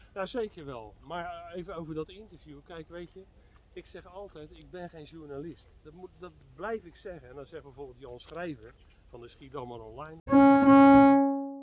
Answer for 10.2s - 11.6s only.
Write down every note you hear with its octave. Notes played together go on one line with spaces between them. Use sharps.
C#4
C#4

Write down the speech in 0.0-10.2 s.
Ja, zeker wel. Maar eh, even over dat interview. Kijk, weet je, ik zeg altijd, ik ben geen journalist. Dat, moet, dat blijf ik zeggen. En dan zegt bijvoorbeeld Jan Schrijver van de Schiedammer Online.